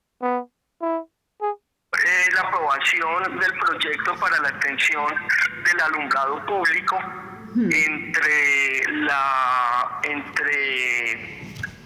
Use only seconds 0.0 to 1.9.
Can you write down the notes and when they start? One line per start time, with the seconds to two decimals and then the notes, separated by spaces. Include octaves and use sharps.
0.22 B3
0.81 E4
1.42 G#4